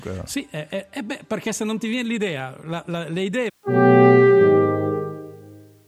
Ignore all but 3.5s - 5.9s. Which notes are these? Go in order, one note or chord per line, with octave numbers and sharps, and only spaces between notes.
B2 F#3 A3 G4
G#2 D#3 G#3